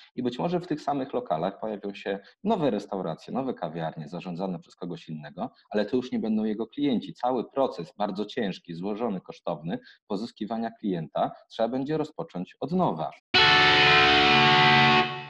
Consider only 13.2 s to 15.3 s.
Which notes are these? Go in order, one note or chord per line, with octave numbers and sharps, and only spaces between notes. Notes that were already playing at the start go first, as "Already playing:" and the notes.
F#4 A4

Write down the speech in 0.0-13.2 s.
I być może w tych samych lokalach pojawią się nowe restauracje, nowe kawiarnie zarządzane przez kogoś innego, ale to już nie będą jego klienci. Cały proces bardzo ciężki, złożony, kosztowny pozyskiwania klienta trzeba będzie rozpocząć od nowa.